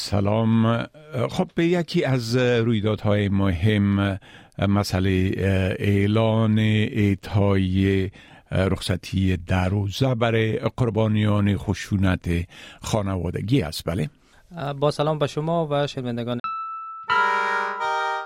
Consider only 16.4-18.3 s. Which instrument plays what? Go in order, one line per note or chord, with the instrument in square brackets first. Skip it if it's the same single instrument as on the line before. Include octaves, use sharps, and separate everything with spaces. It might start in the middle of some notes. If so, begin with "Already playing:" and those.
[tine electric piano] E6
[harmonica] G3 G#3 A#4 [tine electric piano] B5 E6 F6
[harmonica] G4 A#4 D#5